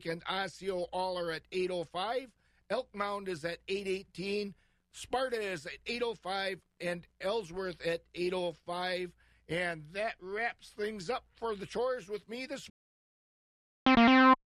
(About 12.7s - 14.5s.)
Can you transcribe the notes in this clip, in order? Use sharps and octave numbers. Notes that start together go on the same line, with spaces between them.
C4
A#3
C4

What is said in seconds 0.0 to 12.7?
and Osseo all are at 805. Elk Mound is at 818. Sparta is at 805 and Ellsworth at 805. And that wraps things up for the chores with me this